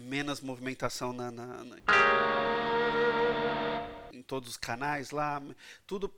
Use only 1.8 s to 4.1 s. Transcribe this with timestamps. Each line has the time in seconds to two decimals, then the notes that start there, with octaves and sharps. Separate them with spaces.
1.89 D2 G#3 A#3 G4 A#4 C#5 F6